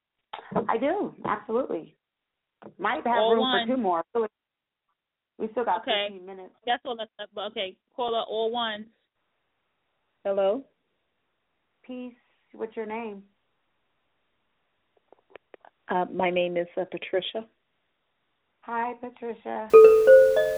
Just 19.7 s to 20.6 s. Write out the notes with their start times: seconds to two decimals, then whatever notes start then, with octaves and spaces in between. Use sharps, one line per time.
19.74 A4
19.84 B4
20.07 C5
20.36 D#5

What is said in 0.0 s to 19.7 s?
I do, absolutely. Might have All room one. for two more. We still got Okay. 15 minutes. That's all that's up. Okay, caller all ones. Hello. Peace. What's your name? Uh, my name is uh, Patricia. Hi, Patricia.